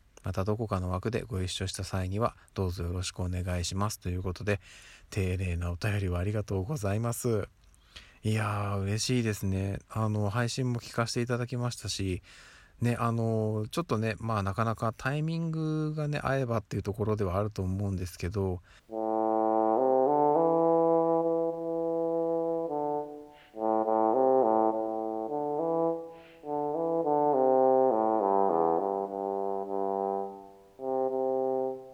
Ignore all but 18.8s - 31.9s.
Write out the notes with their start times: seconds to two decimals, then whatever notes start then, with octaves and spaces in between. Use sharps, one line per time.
18.91 A2
19.78 C3
20.07 D3
20.36 E3
21.24 E3
21.52 E3
22.69 D3
23.56 A2
23.85 A2
24.14 C3
24.43 A2
24.73 A2
25.29 D3
25.59 E3
26.46 D3
26.75 E3
27.04 D3
27.34 C3
27.91 A2
28.21 G2
28.50 E2
28.79 G2
29.07 G2
29.66 G2
30.81 C3
31.11 C3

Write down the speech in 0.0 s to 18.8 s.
またどこかの枠でご一緒した際には、どうぞよろしくお願いします。ということで、丁寧なお便りをありがとうございます。いやー、嬉しいですね。あの、配信も聞かせていただきましたし、ね、あの、ちょっとね、まあなかなかタイミングがね、合えばっていうところではあると思うんですけど、